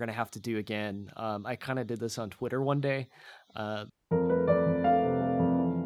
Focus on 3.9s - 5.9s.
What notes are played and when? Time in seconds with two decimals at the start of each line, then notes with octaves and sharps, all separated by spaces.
4.11 F2 A#4
4.30 A3 B4
4.47 F2 D5
4.66 F2
4.84 A3 F5
5.03 C3
5.21 A3
5.39 F2
5.58 E3